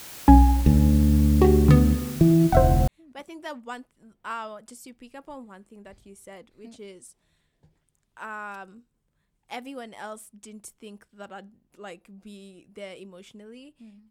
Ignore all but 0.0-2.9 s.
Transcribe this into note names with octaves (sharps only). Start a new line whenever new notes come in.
B1 C#4 G#5
D2
F#4 G4
D3 B3
E3
E1 C#2 C5 E5 F#5